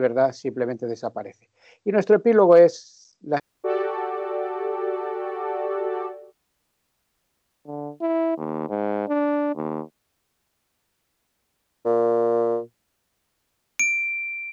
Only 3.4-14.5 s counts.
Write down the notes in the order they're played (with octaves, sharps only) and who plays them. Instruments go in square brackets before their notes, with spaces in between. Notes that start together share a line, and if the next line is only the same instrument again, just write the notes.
[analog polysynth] F#4 G4 A4 D5
[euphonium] D3
E4
D#2
G#2
D4
D#2
[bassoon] A#2
[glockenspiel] D7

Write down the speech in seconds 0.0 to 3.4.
verdad simplemente desaparece. Y nuestro epílogo es, la